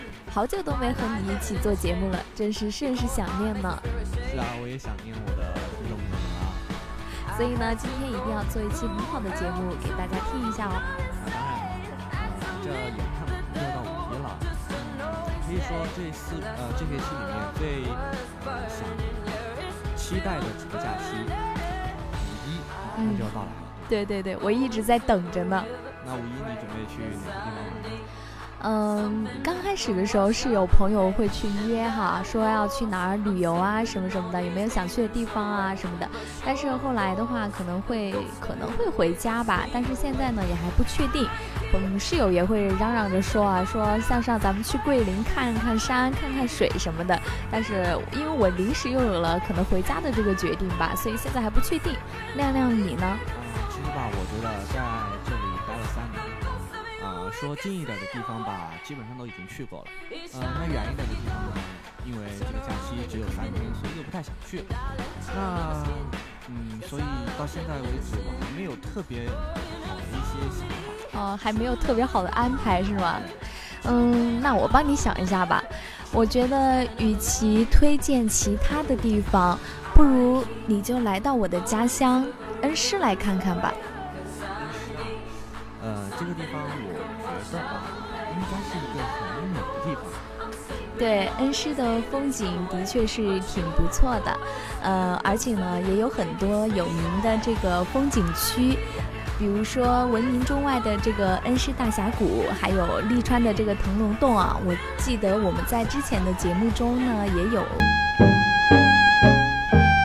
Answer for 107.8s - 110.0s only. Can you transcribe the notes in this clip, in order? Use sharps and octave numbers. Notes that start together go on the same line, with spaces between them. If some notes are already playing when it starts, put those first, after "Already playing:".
Already playing: D#2 D#3 G#3 G#5
A#1 G#2 E3 G3 G#5
G1 G2 G3 A#3 C#4
B1 B2 G#3 C#4
E2 D#3 G#3 G5